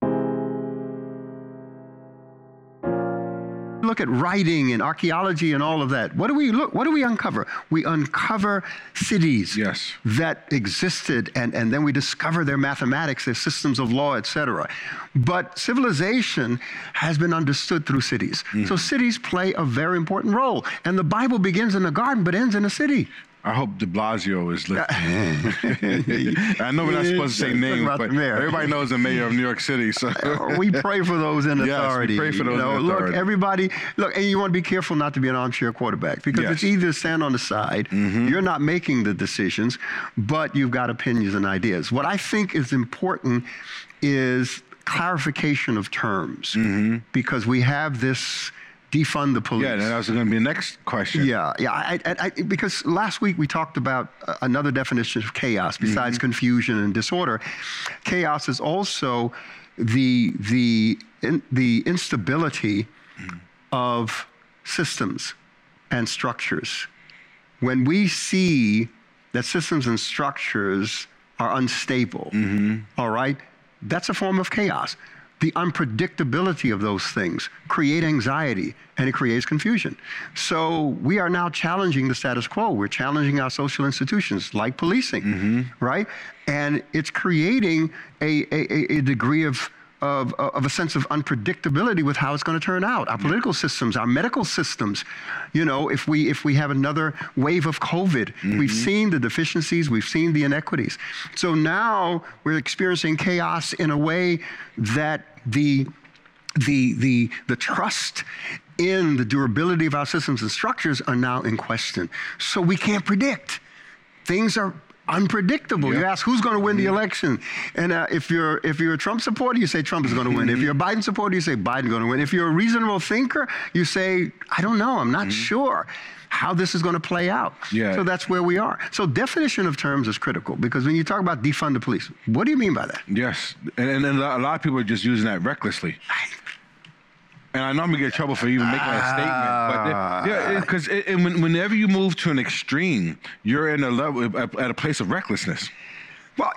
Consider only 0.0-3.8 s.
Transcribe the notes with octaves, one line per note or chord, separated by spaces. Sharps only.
C3 E3 G#3 C4
A#2 F3 A#3 C#4 F4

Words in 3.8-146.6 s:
look at writing and archaeology and all of that, what do we look? What do we uncover? We uncover cities yes. that existed, and, and then we discover their mathematics, their systems of law, etc. But civilization has been understood through cities. Mm-hmm. So cities play a very important role, and the Bible begins in the garden but ends in a city. I hope De Blasio is listening. I know we're not supposed to say names, but everybody knows the mayor of New York City. So we pray for those in authority. Yes, we pray for those you know, in authority. Look, everybody, look, and you want to be careful not to be an armchair quarterback because yes. it's either stand on the side, mm-hmm. you're not making the decisions, but you've got opinions and ideas. What I think is important is clarification of terms mm-hmm. because we have this defund the police. Yeah, that was going to be the next question. Yeah, yeah. I, I, I, because last week we talked about uh, another definition of chaos besides mm-hmm. confusion and disorder. Chaos is also the the in, the instability mm-hmm. of systems and structures. When we see that systems and structures are unstable, mm-hmm. all right, that's a form of chaos the unpredictability of those things create anxiety and it creates confusion. So we are now challenging the status quo. We're challenging our social institutions like policing, mm-hmm. right? And it's creating a, a, a degree of of, of a sense of unpredictability with how it's going to turn out. Our political systems, our medical systems, you know, if we if we have another wave of COVID, mm-hmm. we've seen the deficiencies, we've seen the inequities. So now we're experiencing chaos in a way that the the the the trust in the durability of our systems and structures are now in question. So we can't predict. Things are unpredictable. You ask who's going to win the election, and uh, if you're if you're a Trump supporter, you say Trump is going to win. If you're a Biden supporter, you say Biden's going to win. If you're a reasonable thinker, you say I don't know, I'm not mm-hmm. sure how this is going to play out. Yeah. So that's where we are. So definition of terms is critical because when you talk about defund the police, what do you mean by that? Yes, and, and a lot of people are just using that recklessly. And I know I'm gonna get in trouble for even making that statement, but yeah, because when, whenever you move to an extreme, you're in a level at a place of recklessness. Well,